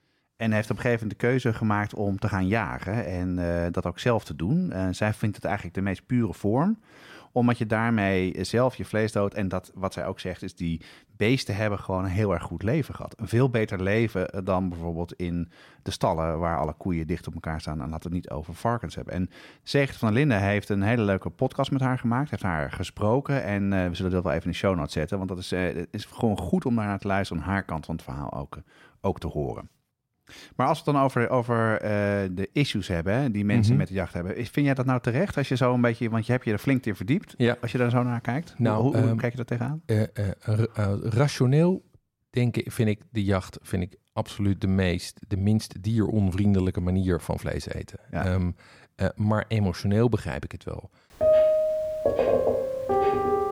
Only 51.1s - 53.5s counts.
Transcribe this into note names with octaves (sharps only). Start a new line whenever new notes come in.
D#5
C#5
C5
C#5
C5
C5
G4
G#4
G4
G#4